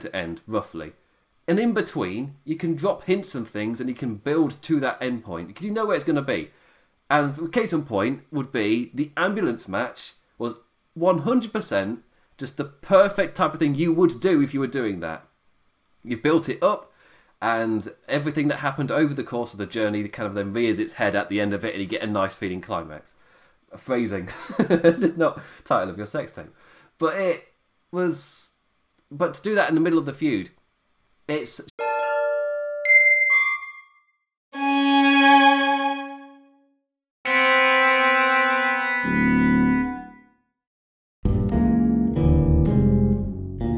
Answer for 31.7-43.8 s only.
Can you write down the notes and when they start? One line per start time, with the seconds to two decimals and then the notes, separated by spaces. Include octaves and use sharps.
31.79 A#4 D5 A5
31.99 D5 F6
32.85 C7
33.30 C#6 D6
34.58 C#4 G#5
37.27 B3 C4
39.03 D1
41.25 A#1 G2
41.52 C#2 E3 G#3 A#3
42.16 D1 D#2 D3 E3
42.67 F1 C3 G3 G#3
43.23 F#1
43.61 D2 A#2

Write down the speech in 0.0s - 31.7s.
to end roughly. And in between, you can drop hints and things, and you can build to that end point because you know where it's going to be. And case in point would be the ambulance match was 100% just the perfect type of thing you would do if you were doing that. You've built it up, and everything that happened over the course of the journey kind of then rears its head at the end of it, and you get a nice feeling climax phrasing, not title of your sex tape. But it was, but to do that in the middle of the feud, it's